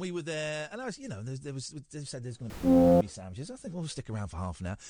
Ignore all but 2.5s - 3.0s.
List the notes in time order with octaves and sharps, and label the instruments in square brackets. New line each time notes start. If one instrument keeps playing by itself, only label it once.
[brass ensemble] F2 F3 C4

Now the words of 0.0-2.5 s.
we were there, and I was, you know, there, there was, they said there's going